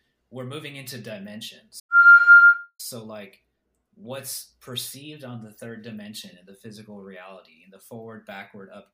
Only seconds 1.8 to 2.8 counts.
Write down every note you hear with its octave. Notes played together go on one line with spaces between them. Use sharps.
F6